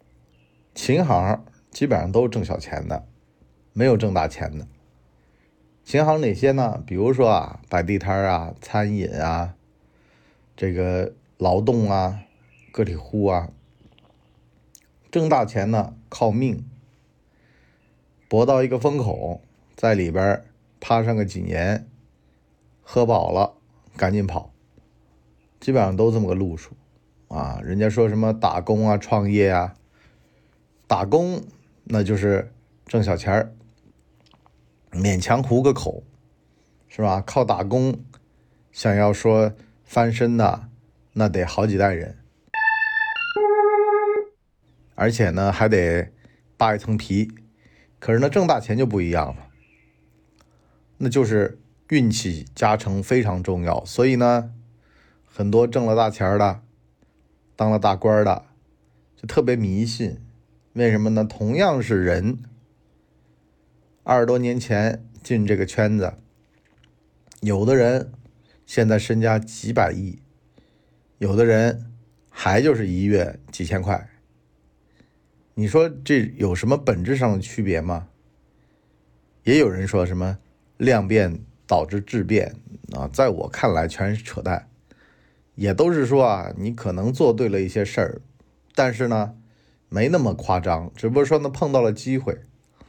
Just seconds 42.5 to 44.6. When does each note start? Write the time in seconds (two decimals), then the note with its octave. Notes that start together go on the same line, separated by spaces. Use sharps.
42.54 A5
43.16 F6
43.36 G#4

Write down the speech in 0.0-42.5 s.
勤行。基本上都是挣小钱的，没有挣大钱的。琴行哪些呢？比如说啊，摆地摊啊，餐饮啊，这个劳动啊，个体户啊，挣大钱呢靠命，搏到一个风口，在里边趴上个几年，喝饱了赶紧跑，基本上都这么个路数啊。人家说什么打工啊，创业啊，打工。那就是挣小钱儿，勉强糊个口，是吧？靠打工想要说翻身的，那得好几代人，